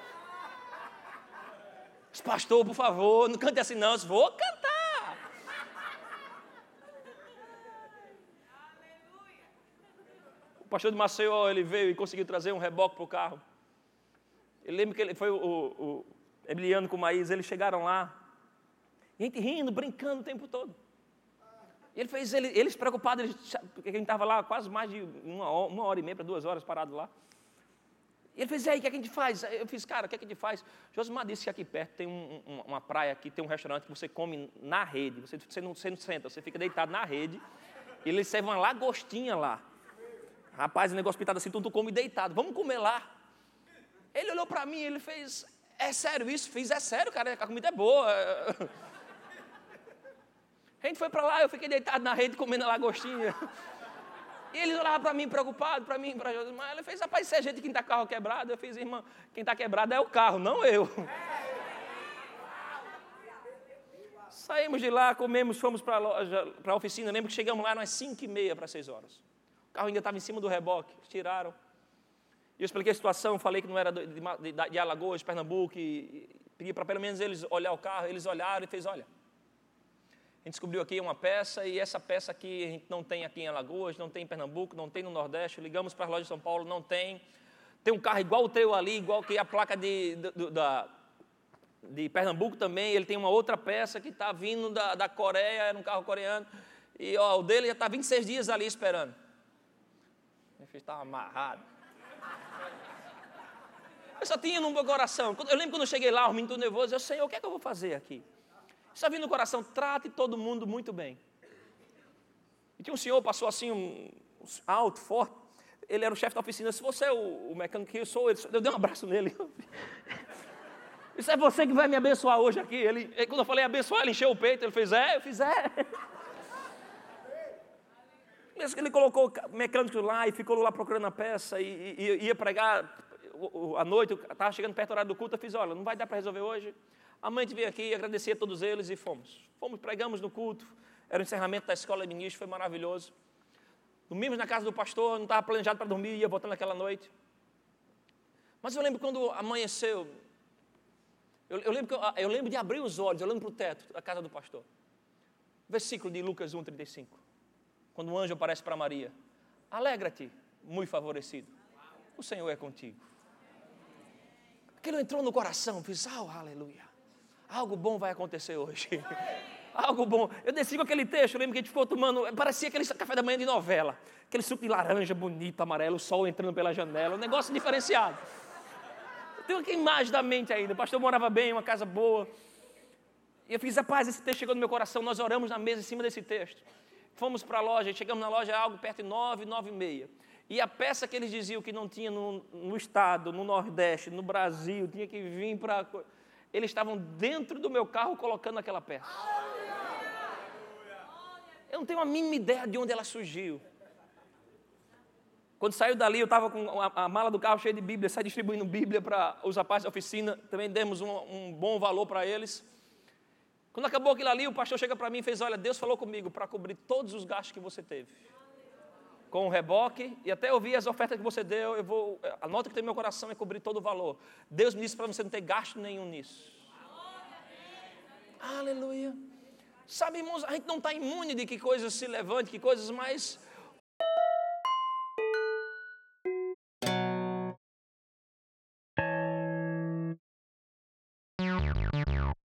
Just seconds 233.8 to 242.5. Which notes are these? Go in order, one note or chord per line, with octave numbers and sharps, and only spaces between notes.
E5
F5
C6
A4
F#6
F#4
B2 F#3
E3 C#5 D#5 G#5 A5
F#3
D2
G#1
D3
C#2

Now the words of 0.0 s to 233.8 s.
Pastor, por favor, não cante assim não, vou cantar. O pastor de Maceió, ele veio e conseguiu trazer um reboque para o carro. Eu lembro que ele foi o, o Emiliano com o Maísa, eles chegaram lá, gente rindo, brincando o tempo todo. E ele fez, ele, eles preocupados, eles, porque a gente estava lá quase mais de uma, uma hora e meia para duas horas parado lá. E ele fez, e aí, o que, é que a gente faz? Eu fiz, cara, o que, é que a gente faz? Josimar disse que aqui perto tem um, um, uma praia, aqui tem um restaurante que você come na rede. Você, você, não, você não senta, você fica deitado na rede. E ele serve uma lagostinha lá. Rapaz, o negócio pintado assim, tu, come deitado. Vamos comer lá. Ele olhou para mim, ele fez, é sério isso? Fiz, é sério, cara, a comida é boa. A gente foi para lá, eu fiquei deitado na rede comendo a lagostinha. E eles olhavam para mim preocupado, para mim, para Josimar. Ele fez, rapaz, isso é gente que está carro quebrado. Eu fiz, irmã, quem está quebrado é o carro, não eu. Saímos de lá, comemos, fomos para a oficina. Lembro que chegamos lá umas 5 e meia para 6 horas. Carro ainda estava em cima do reboque, tiraram. E eu expliquei a situação, falei que não era de, de, de Alagoas, de Pernambuco, e, e pedi para pelo menos eles olhar o carro. Eles olharam e fez, olha, a gente descobriu aqui uma peça e essa peça aqui a gente não tem aqui em Alagoas, não tem em Pernambuco, não tem no Nordeste. Ligamos para a loja de São Paulo, não tem. Tem um carro igual o teu ali, igual que a placa de, de, da, de Pernambuco também. Ele tem uma outra peça que está vindo da, da Coreia, era um carro coreano. E ó, o dele já está 26 dias ali esperando. Ele estava amarrado. Eu só tinha no meu coração. Eu lembro quando eu cheguei lá, o menino nervoso, eu sei, o que é que eu vou fazer aqui? Só vindo no coração, trate todo mundo muito bem. E tinha um senhor, passou assim, um, alto, forte. Ele era o chefe da oficina. Se você é o, o mecânico que eu sou, ele, eu dei um abraço nele. Isso é você que vai me abençoar hoje aqui. Ele, quando eu falei abençoar, ele encheu o peito. Ele fez, é, eu fiz, é. Ele colocou o mecânico lá e ficou lá procurando a peça e, e, ia pregar à noite. Estava chegando perto do horário do culto. Eu fiz, olha, não vai dar para resolver hoje. A mãe veio aqui agradecer a todos eles e fomos. Fomos, pregamos no culto. Era o encerramento da escola de ministro, foi maravilhoso. Dormimos na casa do pastor, não estava planejado para dormir, ia voltando naquela noite. Mas eu lembro quando amanheceu, eu, eu, lembro, eu, eu lembro de abrir os olhos, olhando para o teto da casa do pastor. Versículo de Lucas 1,35. Quando o anjo aparece para Maria: Alegra-te, muito favorecido. O Senhor é contigo. Aquilo entrou no coração, fiz, oh, aleluia algo bom vai acontecer hoje. Algo bom. Eu desci com aquele texto, lembro que a gente ficou tomando, parecia aquele café da manhã de novela. Aquele suco de laranja bonito, amarelo, o sol entrando pela janela, um negócio diferenciado. Eu tenho aquela imagem da mente ainda. O pastor morava bem, uma casa boa. E eu fiz, rapaz, esse texto chegou no meu coração. Nós oramos na mesa em cima desse texto. Fomos para a loja, chegamos na loja algo perto de nove, nove e meia. E a peça que eles diziam que não tinha no, no estado, no Nordeste, no Brasil, tinha que vir para. Eles estavam dentro do meu carro colocando aquela peça. Eu não tenho a mínima ideia de onde ela surgiu. Quando saiu dali, eu estava com a, a, mala do carro cheia de Bíblia, sai distribuindo Bíblia para os rapazes da oficina, também demos um, um bom valor para eles. Quando acabou aquilo ali, o pastor chega para mim e fez: Olha, Deus falou comigo para cobrir todos os gastos que você teve. Com o reboque, e até eu vi as ofertas que você deu, eu vou. A nota que tem no meu coração é cobrir todo o valor. Deus me disse para você não ter gasto nenhum nisso. Aleluia. Sabe, irmãos, a gente não está imune de que coisas se levantem, que coisas mais.